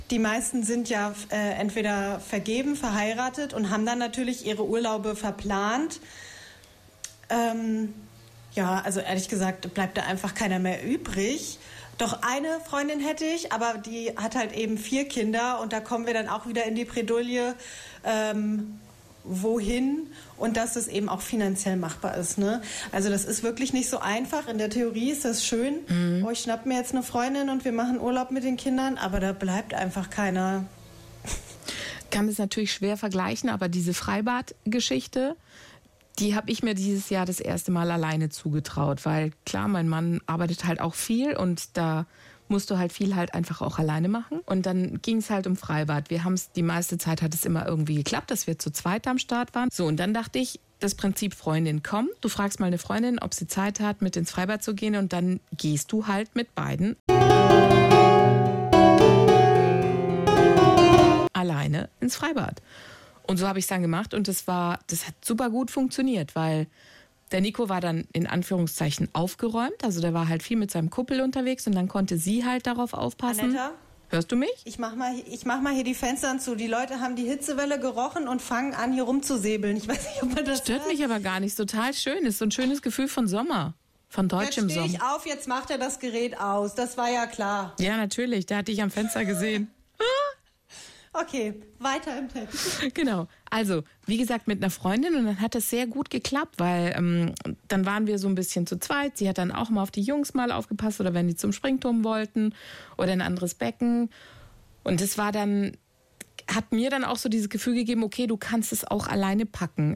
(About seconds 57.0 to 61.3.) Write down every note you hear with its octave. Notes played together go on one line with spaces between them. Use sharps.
B2 F#4 G#4
G4
F#4 G#4
G3
F4 G4
B2
F4 G4
G3 F#4 G#4
B2
B2
G3 E4 F#4
B2 G4 A4
B2 F#4 G#4
F3
C3
F3
G#4
C3 F4 G4
E4 F#4
C3
D#4 F4
C3 F#4
D#4 F4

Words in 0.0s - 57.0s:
Die meisten sind ja äh, entweder vergeben, verheiratet und haben dann natürlich ihre Urlaube verplant. Ähm, ja, also ehrlich gesagt bleibt da einfach keiner mehr übrig. Doch eine Freundin hätte ich, aber die hat halt eben vier Kinder und da kommen wir dann auch wieder in die Bredouille. Ähm, wohin und dass es eben auch finanziell machbar ist. Ne? Also das ist wirklich nicht so einfach. In der Theorie ist das schön. Mhm. Oh, ich schnapp mir jetzt eine Freundin und wir machen Urlaub mit den Kindern, aber da bleibt einfach keiner. Kann es natürlich schwer vergleichen, aber diese Freibad-Geschichte, die habe ich mir dieses Jahr das erste Mal alleine zugetraut, weil klar, mein Mann arbeitet halt auch viel und da musst du halt viel halt einfach auch alleine machen. Und dann ging es halt um Freibad. Wir haben es, die meiste Zeit hat es immer irgendwie geklappt, dass wir zu zweit am Start waren. So, und dann dachte ich, das Prinzip Freundin, komm, du fragst mal eine Freundin, ob sie Zeit hat, mit ins Freibad zu gehen und dann gehst du halt mit beiden